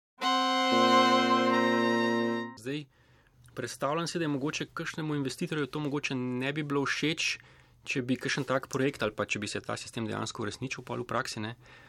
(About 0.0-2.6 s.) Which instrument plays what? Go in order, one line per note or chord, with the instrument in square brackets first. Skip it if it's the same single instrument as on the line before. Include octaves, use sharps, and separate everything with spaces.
[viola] C4 C5 [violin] F#5 C6
[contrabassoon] A#2
[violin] A#5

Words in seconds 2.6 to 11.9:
Zdaj predstavljam si, da je mogoče kakšnemu investitorju to mogoče ne bi bilo všeč, če bi kakšen tak projekt ali pa če bi se ta sistem dejansko uresničil pa v praksi. Ne.